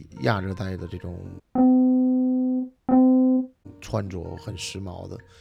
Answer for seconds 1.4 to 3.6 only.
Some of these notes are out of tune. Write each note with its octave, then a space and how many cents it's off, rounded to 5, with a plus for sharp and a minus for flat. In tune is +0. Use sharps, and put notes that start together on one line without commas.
C4 -45
C4 -30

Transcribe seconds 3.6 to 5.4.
穿着很时髦的，